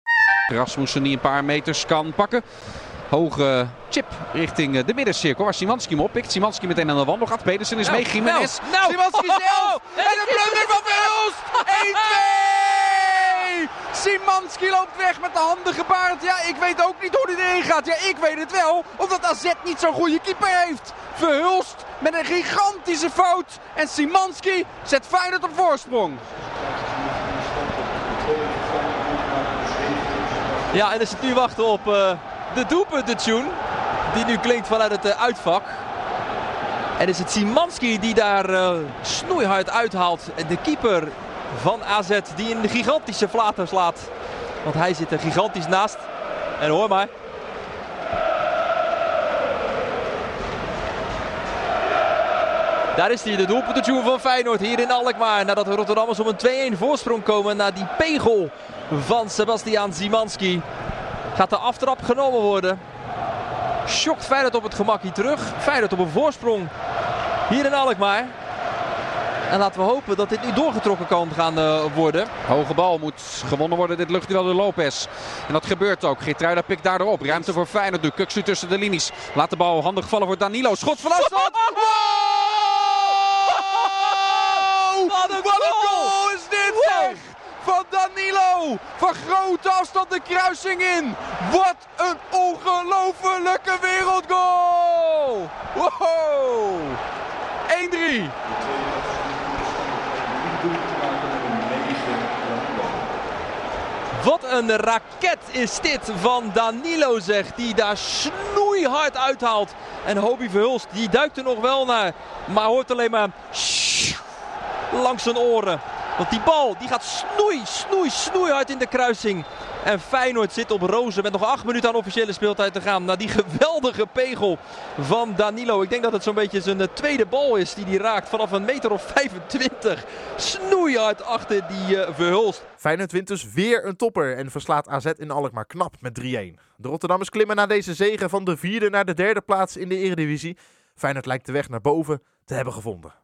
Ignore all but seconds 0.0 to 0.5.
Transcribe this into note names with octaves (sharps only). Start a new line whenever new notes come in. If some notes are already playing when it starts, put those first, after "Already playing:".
A#5
A5
G5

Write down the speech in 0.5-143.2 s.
Rasmussen die een paar meters kan pakken. Hoge chip richting eh, de middencirkel waar Simanski hem oppikt. Simanski meteen aan de wandel gaat. Pedersen is Nou, mee. Jiménez. nou, nou. Simanski zelf. En En een blunder van Verhulst. 1-2. Simanski loopt weg met de handen gebaard. Ja, ik weet ook niet hoe hij erin gaat. Ja, ik weet het wel. Omdat AZ niet zo'n goede keeper heeft. Verhulst met een gigantische fout. En Simanski zet Feyenoord op voorsprong. Ja, en is het nu wachten op eh, de doelpunt. Die nu klinkt vanuit het eh, uitvak. En is het Simanski die daar eh, snoeihard uithaalt. De keeper van AZ die een gigantische flater slaat. Want hij zit er gigantisch naast. En hoor maar. Daar is hij, de doelpuntje van Feyenoord hier in Alkmaar. Nadat de Rotterdammers op een 2-1 voorsprong komen na die pegel van Sebastian Zimanski. Gaat de aftrap genomen worden. Schokt Feyenoord op het gemak hier terug. Feyenoord op een voorsprong hier in Alkmaar. En laten we hopen dat dit nu doorgetrokken kan gaan eh, worden. Hoge bal moet gewonnen worden. Dit luchtduel door Lopez. En dat gebeurt ook. Geertruida pikt daardoor op. Ruimte voor Feyenoord nu. Kuksu tussen de linies. Laat de bal handig vallen voor Danilo. Schot van afstand. Wow! Wat een Wat een goal! goal is dit Wow! zeg! Van Danilo. Van grote afstand de kruising in. Wat een ongelofelijke wereldgoal. Wow! 1-3. Wat een raket is dit van Danilo zeg. Die daar snoeihard uithaalt. En Hobie Verhulst die duikt er nog wel naar. Maar hoort alleen maar langs zijn oren. Want die bal die gaat snoei, snoei, snoeihard in de kruising. En Feyenoord zit op rozen met nog acht minuten aan officiële speeltijd te gaan. Na die geweldige pegel van Danilo. Ik denk dat het zo'n beetje zijn eh, tweede bal is die hij raakt vanaf een meter of 25. Snoeihard achter die uh, verhulst. Feyenoord wint dus weer een topper en verslaat AZ in Alkmaar knap met 3-1. De Rotterdammers klimmen na deze zegen van de vierde naar de derde plaats in de Eredivisie. Feyenoord lijkt de weg naar boven te hebben gevonden.